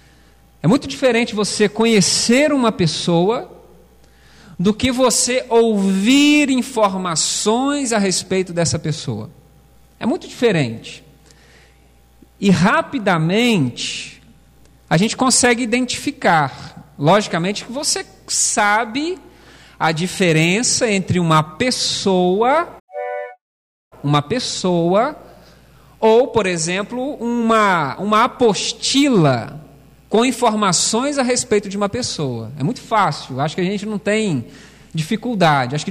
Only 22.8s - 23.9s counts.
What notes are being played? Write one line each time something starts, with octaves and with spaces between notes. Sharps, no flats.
B4 D5 F#5